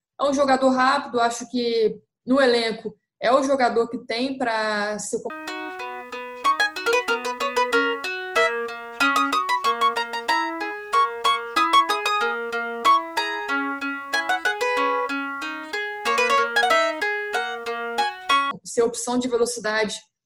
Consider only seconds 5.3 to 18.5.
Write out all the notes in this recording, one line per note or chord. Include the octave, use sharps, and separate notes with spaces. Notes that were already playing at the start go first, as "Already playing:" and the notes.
Already playing: D#4
F#4
B3
B3
D#4 C#6
G#5
F#4
A#4
B4
B3 A#4
B4
B3 C#5
B4
C#4 A#4
F#4
A#3 E5
A#3
C#4 D#6
D#6
F#4 D#6
B5
A#3 C#6
C#6
A#3 A#5
A#5
E4 A#5
G#4
A#3 C#6
A#3 C#6
E4 D#6
C#6
G#4 D#6
D#6
A#3
A#3
E4 C#6
G#4 A#5
C#4
C#4
E4 G#5
F#5
G#4 F#5
B4
C#4
C#4
D#4
G#4
A#3 C#5
B4
C#5
A#3
G#5
F#5
D#4 E5
G#4
A#3 F#5
A#3
F#4 G#5
C#4 C#6